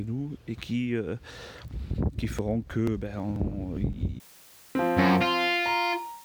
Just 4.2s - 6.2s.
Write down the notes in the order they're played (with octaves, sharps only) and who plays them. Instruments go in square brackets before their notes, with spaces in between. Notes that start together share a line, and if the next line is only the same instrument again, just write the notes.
[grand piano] F3 C4
[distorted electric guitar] F#2
F4
[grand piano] A#5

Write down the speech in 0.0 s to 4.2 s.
nous et qui, qui feront que, ben,